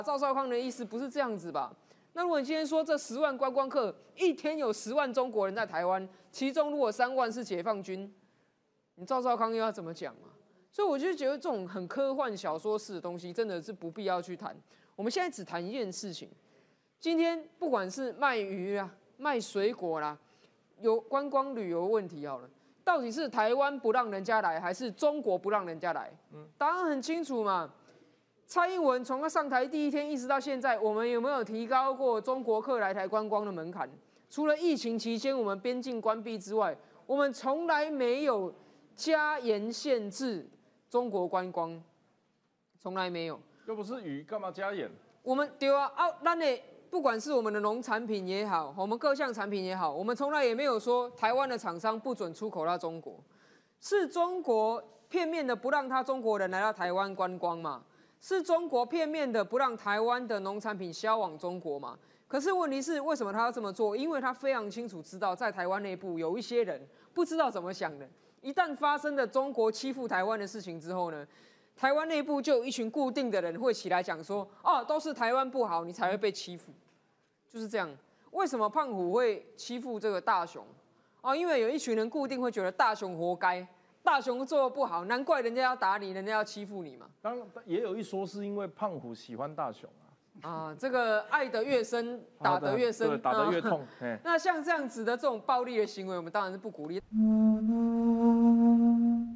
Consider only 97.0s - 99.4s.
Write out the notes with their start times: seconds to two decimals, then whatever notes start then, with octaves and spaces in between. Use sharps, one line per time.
97.12 A3
97.67 A#3